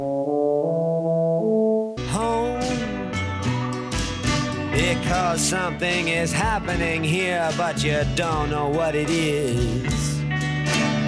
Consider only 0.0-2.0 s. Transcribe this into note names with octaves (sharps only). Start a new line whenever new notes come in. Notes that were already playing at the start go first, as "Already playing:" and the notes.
Already playing: C#3
D3
E3
E3
A3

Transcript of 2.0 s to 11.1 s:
home. Because something is happening here, but you don't know what it is.